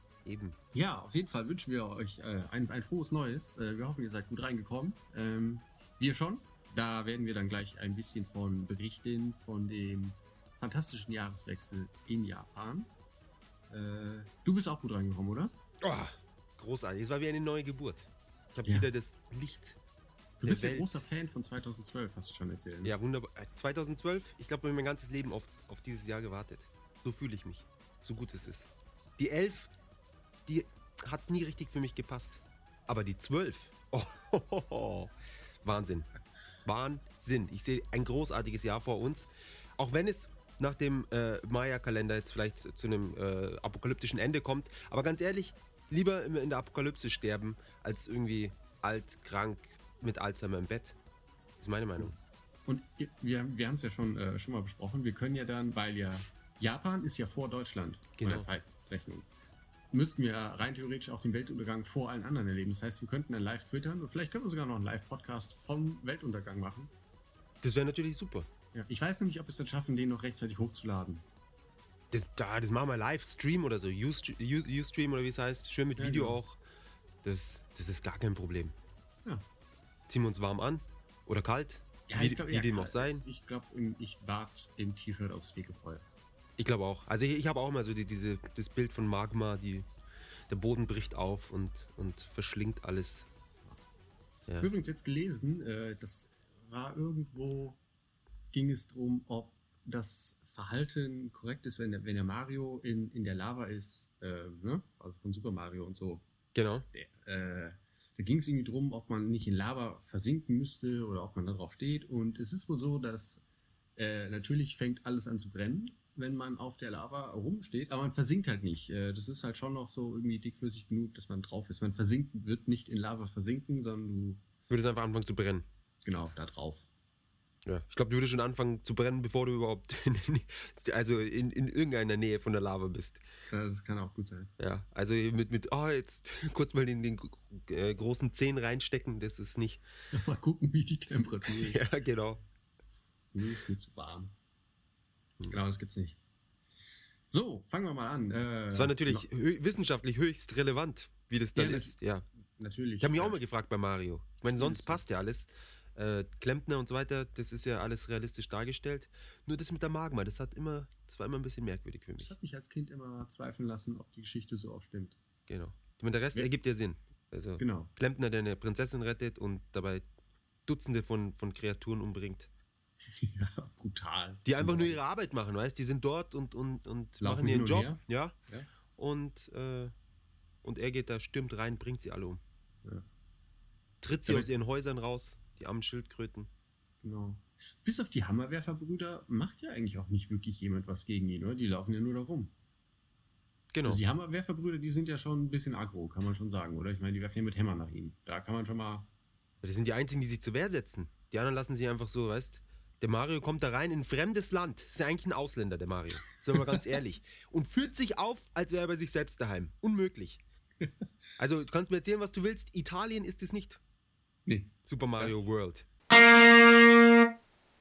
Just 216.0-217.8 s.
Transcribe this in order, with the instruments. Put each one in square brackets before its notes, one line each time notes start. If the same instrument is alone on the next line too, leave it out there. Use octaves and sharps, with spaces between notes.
[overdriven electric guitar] A#3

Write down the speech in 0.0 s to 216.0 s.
Eben. Ja, auf jeden Fall wünschen wir euch äh, ein, ein frohes Neues. Äh, wir hoffen, ihr seid gut reingekommen. Ähm, wir schon. Da werden wir dann gleich ein bisschen von berichten, von dem fantastischen Jahreswechsel in Japan. Äh, du bist auch gut reingekommen, oder? Oh, großartig. Es war wie eine neue Geburt. Ich habe Ja. wieder das Licht. Du bist ja Welt. großer Fan von 2012, hast du schon erzählt. ne? Ja, wunderbar. Äh, 2012, ich glaube, ich habe mein ganzes Leben auf, auf dieses Jahr gewartet. So fühle ich mich. So gut es ist. Die 11, die hat nie richtig für mich gepasst. Aber die 12, oh, ho, ho, ho. Wahnsinn. Wahnsinn. Ich sehe ein großartiges Jahr vor uns. Auch wenn es nach dem äh, Maya-Kalender jetzt vielleicht zu zu einem äh, apokalyptischen Ende kommt. Aber ganz ehrlich, lieber in in der Apokalypse sterben, als irgendwie alt, krank, mit Alzheimer im Bett. Das ist meine Meinung. Und wir, wir haben es ja schon, äh, schon mal besprochen. Wir können ja dann, weil ja Japan ist ja vor Deutschland Genau. der Zeitrechnung, müssten wir rein theoretisch auch den Weltuntergang vor allen anderen erleben. Das heißt, wir könnten dann live twittern und vielleicht können wir sogar noch einen Live-Podcast vom Weltuntergang machen. Das wäre natürlich super. Ja, ich weiß noch nicht, ob wir es dann schaffen, den noch rechtzeitig hochzuladen. Das, da, das machen wir live, Stream oder so. Ustream oder wie es heißt. Schön mit Ja, Video genau. auch. Das, das ist gar kein Problem. Ja. Ziehen wir uns warm an. Oder kalt. Ja, wie glaub, wie ja, dem auch sein. Ich glaube, ich warte im T-Shirt aufs Fegefeuer. Ich glaube auch. Also ich, ich habe auch mal so die, diese, das Bild von Magma, die, der Boden bricht auf und, und verschlingt alles. Ja. Übrigens jetzt gelesen, äh, das war irgendwo, ging es darum, ob das Verhalten korrekt ist, wenn der, wenn der Mario in, in der Lava ist, äh, ne? also von Super Mario und so. Genau. Der, äh, Da ging es irgendwie drum, ob man nicht in Lava versinken müsste oder ob man da drauf steht. Und es ist wohl so, dass äh, natürlich fängt alles an zu brennen, wenn man auf der Lava rumsteht, aber man versinkt halt nicht. Äh, das ist halt schon noch so irgendwie dickflüssig genug, dass man drauf ist. Man versinkt, wird nicht in Lava versinken, sondern du, Würde es einfach anfangen zu brennen. genau, da drauf. Ja. Ich glaube, du würdest schon anfangen zu brennen, bevor du überhaupt in, also in, in irgendeiner Nähe von der Lava bist. Ja, das kann auch gut sein. Ja, also mit, mit oh, jetzt kurz mal den, den äh, großen Zehen reinstecken, das ist nicht. Mal gucken, wie die Temperatur ist. Ja, genau. Mir ist mir zu warm. Genau, das gibt's nicht. So, fangen wir mal an. Äh, Es war natürlich hö wissenschaftlich höchst relevant, wie das dann Ja, ist. Ja. Natürlich. Ich habe mich auch äh, mal gefragt bei Mario. Ich meine, sonst passt ja alles. Äh, Klempner und so weiter, das ist ja alles realistisch dargestellt. Nur das mit der Magma, das hat immer, das war immer ein bisschen merkwürdig für Das mich. hat mich als Kind immer zweifeln lassen, ob die Geschichte so auch stimmt. Genau. Ich meine, der Rest Wer- ergibt ja Sinn. Also Genau. Klempner, der eine Prinzessin rettet und dabei Dutzende von, von Kreaturen umbringt. ja, brutal. Die einfach nur ihre Arbeit machen, weißt Die sind dort und, und, und Laufen machen ihren Job. Ja. Ja. Und, äh, und er geht da, stürmt rein, bringt sie alle um. Ja. Tritt sie Aber- aus ihren Häusern raus, die armen Schildkröten. Genau. Bis auf die Hammerwerferbrüder macht ja eigentlich auch nicht wirklich jemand was gegen ihn, oder? Die laufen ja nur da rum. Genau. Also die Hammerwerferbrüder, die sind ja schon ein bisschen aggro, kann man schon sagen, oder? Ich meine, die werfen ja mit Hämmern nach ihm. Da kann man schon mal. Das sind die einzigen, die sich zur Wehr setzen. Die anderen lassen sich einfach so, weißt Der Mario kommt da rein in ein fremdes Land. Ist ja eigentlich ein Ausländer, der Mario. Sind wir mal ganz ehrlich. Und führt sich auf, als wäre er bei sich selbst daheim. Unmöglich. Also, du kannst mir erzählen, was du willst. Italien ist es nicht. Nee. Super Mario Das- Ist